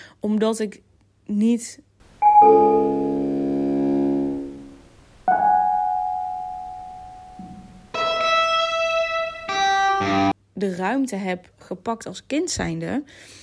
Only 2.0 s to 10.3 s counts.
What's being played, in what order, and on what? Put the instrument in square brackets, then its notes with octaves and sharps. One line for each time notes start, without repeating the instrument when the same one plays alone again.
[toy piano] G#5
[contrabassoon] C#2 [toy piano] A4
[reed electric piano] F#5 G#5
[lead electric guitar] E5
E5
G4
G2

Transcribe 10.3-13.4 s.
de ruimte heb gepakt als kind zijnde